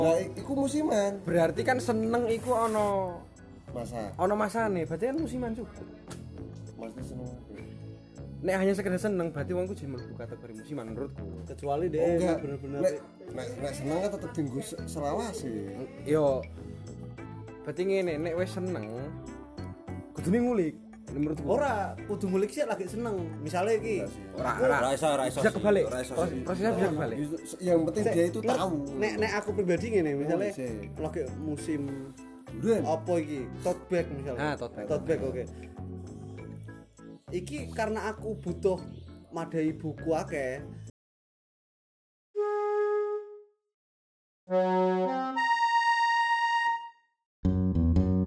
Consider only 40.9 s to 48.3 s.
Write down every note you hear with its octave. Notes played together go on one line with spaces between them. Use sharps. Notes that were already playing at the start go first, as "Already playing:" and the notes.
G#4
F#3
C4
A#5
F#2
E2
F#2